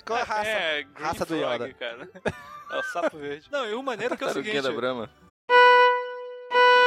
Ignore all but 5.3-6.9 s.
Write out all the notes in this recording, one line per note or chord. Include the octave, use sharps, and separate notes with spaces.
B4
B4